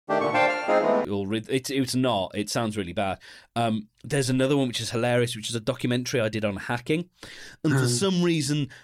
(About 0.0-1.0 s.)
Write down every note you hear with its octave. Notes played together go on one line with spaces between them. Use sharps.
D#3 A3 D4 G4
A#2 D3 C#6
D4 C5 F5 G5 A5
F6
G#3 C4 D#4 F4 G#4
E3 G#3 A3 B3